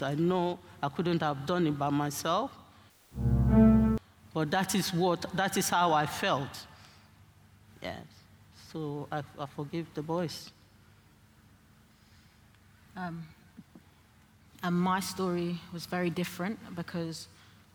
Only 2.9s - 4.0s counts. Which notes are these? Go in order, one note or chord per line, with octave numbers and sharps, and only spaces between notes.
C2 A#2
A3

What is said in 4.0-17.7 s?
but that is what, that is how I felt. Yes. So I, I forgive the boys. Um, and my story was very different because